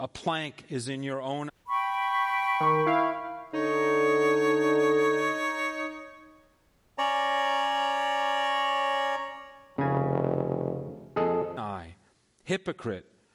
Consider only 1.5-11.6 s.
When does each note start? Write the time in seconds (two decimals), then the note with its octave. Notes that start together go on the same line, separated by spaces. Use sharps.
1.67 G5 B5 C#6
2.60 D#3
2.86 E4 F5
3.53 D3 D#4 C#5
6.98 C#4 C#5 D5 A#5
9.78 F1 C#3 G#5
11.16 F2 G#4 A4 D#5